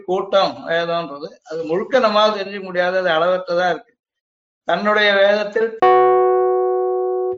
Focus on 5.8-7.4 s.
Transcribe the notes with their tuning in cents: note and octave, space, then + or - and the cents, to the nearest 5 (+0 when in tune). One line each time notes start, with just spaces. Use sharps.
F#4 +0 B4 +0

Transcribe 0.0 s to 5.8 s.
கூட்டம் வேதம்ன்றது அது முழுக்க நம்மால் தெரிஞ்சுக்க முடியாது அது அளவற்றதா இருக்கு. தன்னுடைய வேதத்தில்